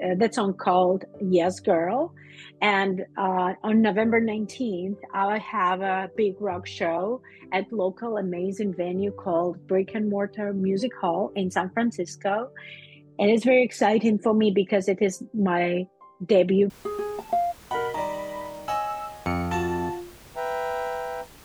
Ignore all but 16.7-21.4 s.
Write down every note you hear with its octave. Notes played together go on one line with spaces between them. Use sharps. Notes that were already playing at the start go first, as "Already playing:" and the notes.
G#4
G#4
A5
F5
B2 A#4 F#5 B5
D#3 G3 D5 A#5
C#5 D#5 F#5 G#5 E6
F2 C#7
F4 F#4 A5 E7
B4 E5 G5 A#5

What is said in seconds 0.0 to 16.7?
uh, that song called Yes Girl. And uh, on November 19th, I'll have a big rock show at local amazing venue called Brick and Mortar Music Hall in San Francisco. And it's very exciting for me because it is my debut